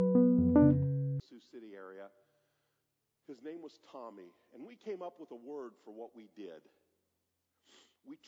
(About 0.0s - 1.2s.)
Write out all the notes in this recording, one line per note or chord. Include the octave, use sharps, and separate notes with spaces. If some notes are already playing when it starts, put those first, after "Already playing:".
Already playing: F#3 B4
B3
F2
D4
C#3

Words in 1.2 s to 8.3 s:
Sioux City area. His name was Tommy, and we came up with a word for what we did. We